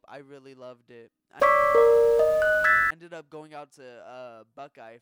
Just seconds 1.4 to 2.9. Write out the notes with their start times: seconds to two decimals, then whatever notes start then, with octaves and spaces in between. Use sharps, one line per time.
1.41 C#5 D5 C#6 D6 E6 B6
1.75 A#4 D5
2.19 D#5
2.42 F#6
2.64 E6 G#6 A6 B6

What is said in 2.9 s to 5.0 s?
ended up going out to uh, Buckeye